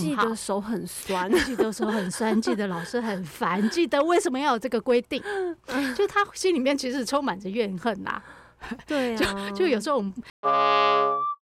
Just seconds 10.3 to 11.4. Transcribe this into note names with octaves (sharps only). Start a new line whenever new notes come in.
C#3 G#3 D6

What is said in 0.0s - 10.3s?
记得手很酸， 记得手很酸，记得老师很烦，记得为什么要有这个规定？就他心里面其实充满着怨恨呐、啊。对、啊，就就有时候我们